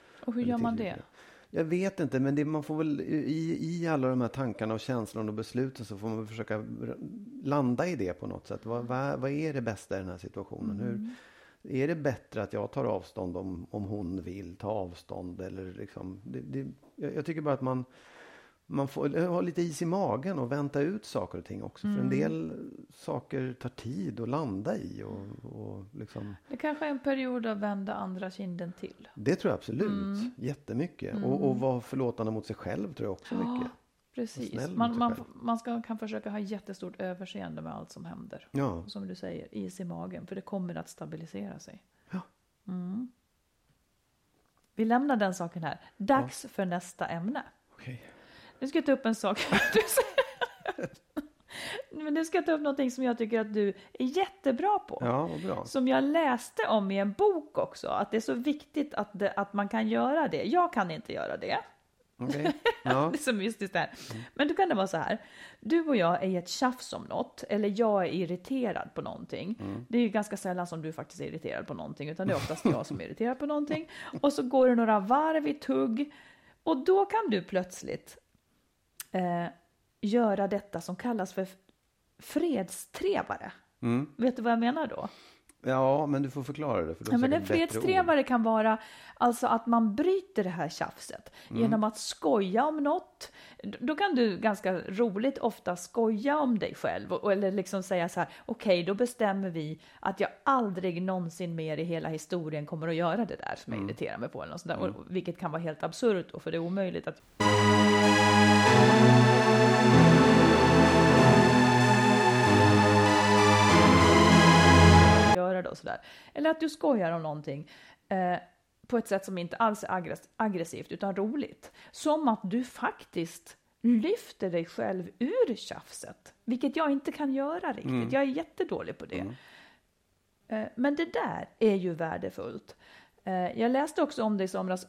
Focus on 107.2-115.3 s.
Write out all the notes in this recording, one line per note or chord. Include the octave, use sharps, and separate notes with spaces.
G#2 G#3 B5
G#5
B2 A3 A5
E2 C3 E3 A3
A5
B2 G#3 A5
A5
G#2 G#3 A5
B5
D6
F2 E3 G#3 C6
B5
G#5
A2 G#3